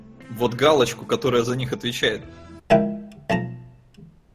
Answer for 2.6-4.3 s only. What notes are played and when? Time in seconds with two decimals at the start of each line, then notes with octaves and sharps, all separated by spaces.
2.70 C#2 D#3 F3 E4 B4 G5
3.30 B1 F3 A5 A#5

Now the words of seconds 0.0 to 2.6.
Вот галочку, которая за них отвечает.